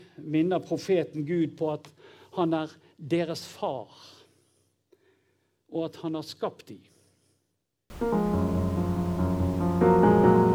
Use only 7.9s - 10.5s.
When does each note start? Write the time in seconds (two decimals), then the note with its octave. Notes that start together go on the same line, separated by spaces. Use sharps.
8.01 A#3
8.12 F3 G#3
8.33 F#2
8.55 F#2
8.76 F3
8.96 F3
9.19 F#2
9.40 F#2
9.60 F3
9.81 F3 F#3 A#3
10.03 A#2 G#3
10.23 A#2 F#3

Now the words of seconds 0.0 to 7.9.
minner profeten Gud på at han er deres far, og at han har skapt dem.